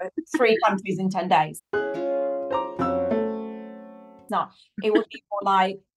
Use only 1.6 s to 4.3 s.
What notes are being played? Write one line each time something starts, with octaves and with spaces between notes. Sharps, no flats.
C#4 E4 G#4 F#6
G#3 C#4 F4
C5 A#5 D6
F2 F#3 C4 C#4 E6
A3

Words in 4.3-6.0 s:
No, it would be more like,